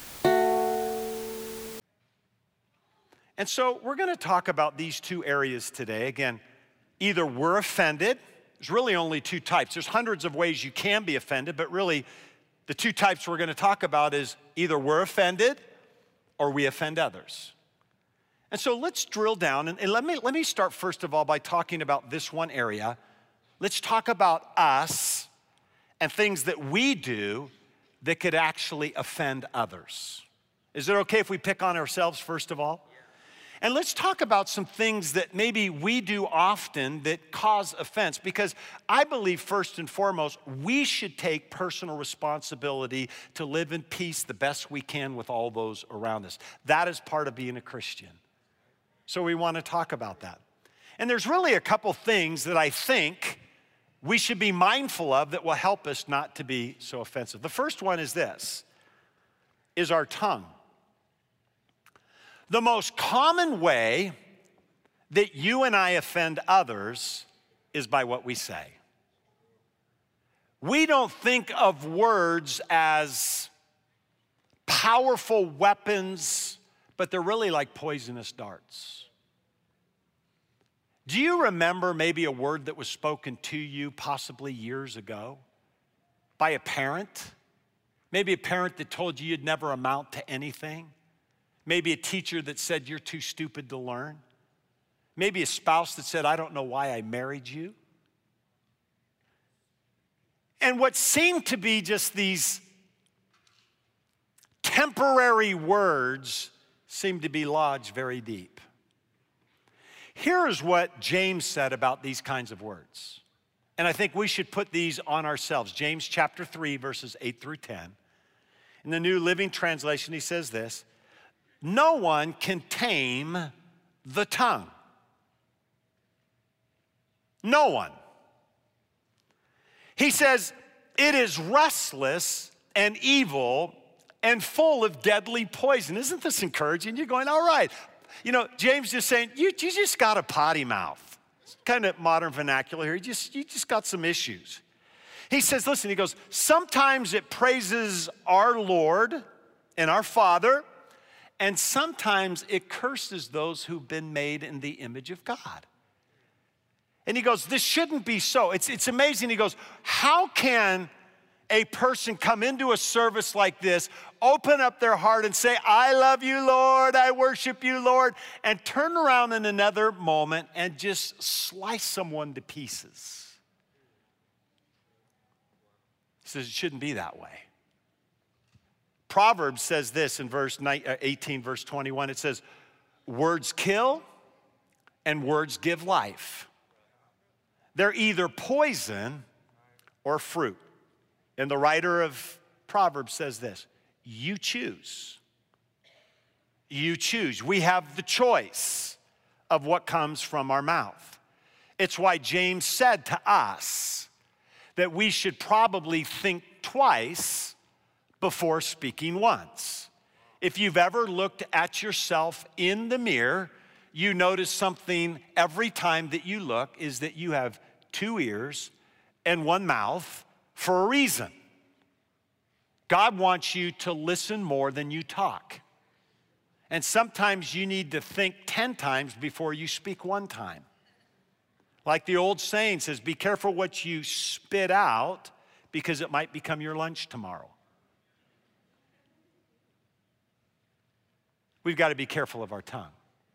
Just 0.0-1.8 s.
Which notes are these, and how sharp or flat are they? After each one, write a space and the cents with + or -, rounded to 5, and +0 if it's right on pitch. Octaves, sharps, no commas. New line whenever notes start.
A3 +20 F#4 +0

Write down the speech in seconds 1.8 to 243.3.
And so we're going to talk about these two areas today. Again, either we're offended, there's really only two types. There's hundreds of ways you can be offended, but really the two types we're going to talk about is either we're offended or we offend others. And so let's drill down and, and let, me, let me start first of all by talking about this one area. Let's talk about us and things that we do that could actually offend others. Is it okay if we pick on ourselves first of all? And let's talk about some things that maybe we do often that cause offense, because I believe, first and foremost, we should take personal responsibility to live in peace the best we can with all those around us. That is part of being a Christian. So we want to talk about that. And there's really a couple things that I think we should be mindful of that will help us not to be so offensive. The first one is this is our tongue. The most common way that you and I offend others is by what we say. We don't think of words as powerful weapons, but they're really like poisonous darts. Do you remember maybe a word that was spoken to you possibly years ago by a parent? Maybe a parent that told you you'd never amount to anything? Maybe a teacher that said you're too stupid to learn. Maybe a spouse that said, I don't know why I married you. And what seemed to be just these temporary words seemed to be lodged very deep. Here is what James said about these kinds of words. And I think we should put these on ourselves. James chapter 3, verses 8 through 10. In the New Living Translation, he says this no one can tame the tongue. No one. He says, it is restless and evil and full of deadly poison. Isn't this encouraging? You're going, all right. You know, James just saying, you, you just got a potty mouth. It's kind of modern vernacular here. You just, you just got some issues. He says, listen, he goes, sometimes it praises our Lord and our Father and sometimes it curses those who've been made in the image of God. And he goes, This shouldn't be so. It's, it's amazing. He goes, How can a person come into a service like this, open up their heart and say, I love you, Lord, I worship you, Lord, and turn around in another moment and just slice someone to pieces? He says, It shouldn't be that way. Proverbs says this in verse uh, 18, verse 21. It says, Words kill and words give life. They're either poison or fruit. And the writer of Proverbs says this You choose. You choose. We have the choice of what comes from our mouth. It's why James said to us that we should probably think twice before speaking once. If you've ever looked at yourself in the mirror, you notice something every time that you look is that you have two ears and one mouth for a reason. God wants you to listen more than you talk. And sometimes you need to think 10 times before you speak one time. Like the old saying says, be careful what you spit out because it might become your lunch tomorrow. We've got to be careful of our tongue.